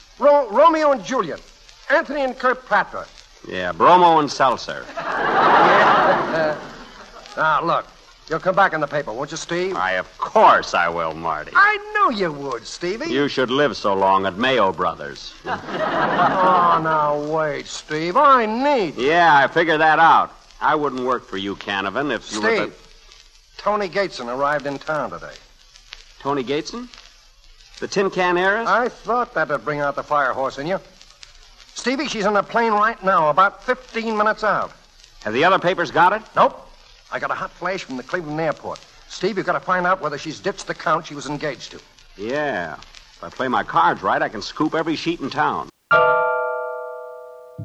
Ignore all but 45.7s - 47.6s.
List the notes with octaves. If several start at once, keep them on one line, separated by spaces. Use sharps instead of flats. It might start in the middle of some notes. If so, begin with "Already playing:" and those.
B4 D#5 E5 A5 D6 F6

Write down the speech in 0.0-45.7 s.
Ro- Romeo and Juliet. Anthony and Kirkpatrick. Yeah, Bromo and Seltzer. Uh, now, look, you'll come back in the paper, won't you, Steve? Why, of course I will, Marty. I knew you would, Stevie. You should live so long at Mayo Brothers. oh, now, wait, Steve. I need. Yeah, I figured that out. I wouldn't work for you, Canavan, if you were the... Steve, Tony Gateson arrived in town today. Tony Gateson? The tin can heiress? I thought that'd bring out the fire horse in you. Stevie, she's on the plane right now, about 15 minutes out. Have the other papers got it? Nope. I got a hot flash from the Cleveland airport. Steve, you've got to find out whether she's ditched the count she was engaged to. Yeah. If I play my cards right, I can scoop every sheet in town.